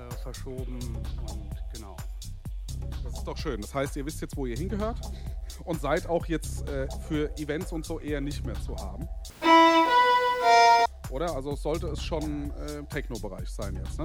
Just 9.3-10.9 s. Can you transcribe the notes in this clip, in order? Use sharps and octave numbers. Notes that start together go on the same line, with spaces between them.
E4
B4
A#4 F5